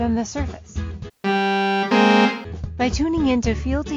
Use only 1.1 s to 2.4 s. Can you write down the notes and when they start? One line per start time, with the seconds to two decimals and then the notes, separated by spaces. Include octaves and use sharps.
1.24 G3
1.91 G#3 A#3 C4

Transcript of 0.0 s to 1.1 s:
than the surface?